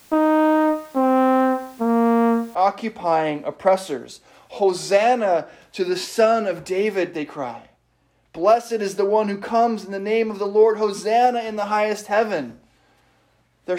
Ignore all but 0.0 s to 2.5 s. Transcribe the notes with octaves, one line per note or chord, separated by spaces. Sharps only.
D#4
C4
A#3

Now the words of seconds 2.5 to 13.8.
occupying oppressors. Hosanna to the Son of David, they cry. Blessed is the one who comes in the name of the Lord. Hosanna in the highest heaven. They're